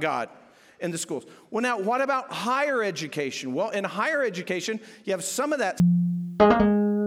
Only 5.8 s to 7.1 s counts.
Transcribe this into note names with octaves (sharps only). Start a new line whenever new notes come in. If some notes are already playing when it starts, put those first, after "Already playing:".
Already playing: F3
G#3
A#3
G#3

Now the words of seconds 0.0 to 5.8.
God in the schools. Well, now, what about higher education? Well, in higher education, you have some of that